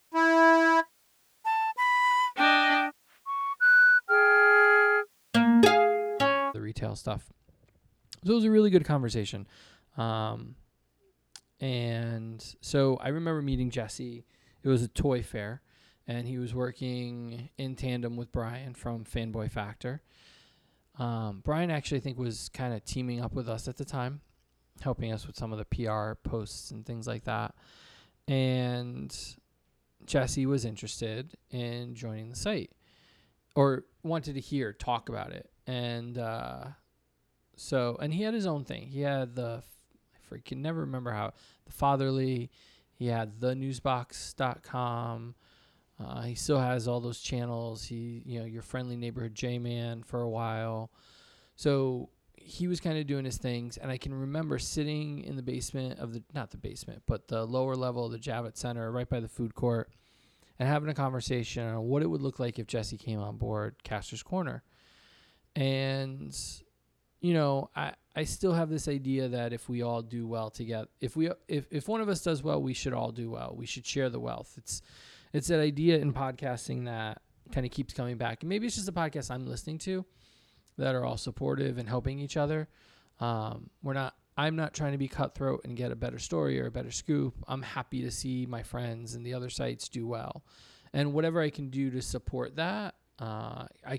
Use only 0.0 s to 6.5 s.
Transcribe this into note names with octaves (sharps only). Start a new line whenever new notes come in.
E4
A5
B5
D4 D#5 G5
C#6
F#6
G#4 G5 F6
A#3
G#4 F5
C#4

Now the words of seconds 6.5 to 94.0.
the retail stuff. So it was a really good conversation. Um, and so I remember meeting Jesse. It was a toy fair, and he was working in tandem with Brian from Fanboy Factor. Um, Brian actually, I think, was kind of teaming up with us at the time, helping us with some of the PR posts and things like that. And Jesse was interested in joining the site or wanted to hear talk about it. And uh, so, and he had his own thing. He had the, I freaking never remember how, the Fatherly, he had the newsbox.com. Uh, he still has all those channels. He, you know, your friendly neighborhood J Man for a while. So he was kind of doing his things, and I can remember sitting in the basement of the not the basement, but the lower level of the Javits Center, right by the food court, and having a conversation on what it would look like if Jesse came on board Caster's Corner. And you know, I I still have this idea that if we all do well together, if we if if one of us does well, we should all do well. We should share the wealth. It's it's that idea in podcasting that kind of keeps coming back. And maybe it's just the podcast I'm listening to that are all supportive and helping each other. Um, we're not. I'm not trying to be cutthroat and get a better story or a better scoop. I'm happy to see my friends and the other sites do well, and whatever I can do to support that, uh, I